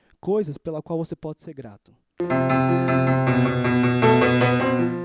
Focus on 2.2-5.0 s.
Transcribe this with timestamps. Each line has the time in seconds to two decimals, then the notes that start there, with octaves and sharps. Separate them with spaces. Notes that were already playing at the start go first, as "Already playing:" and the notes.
Already playing: F3
2.30 C3
2.50 C3
2.68 F3
2.88 C3
3.07 C3
3.27 B2
3.45 B2
3.64 B2
3.83 B2
4.02 B2 A3 A4
4.21 B2 B3
4.41 B2 B3
4.60 B2 C4
4.78 F3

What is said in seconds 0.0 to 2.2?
coisas pela qual você pode ser grato.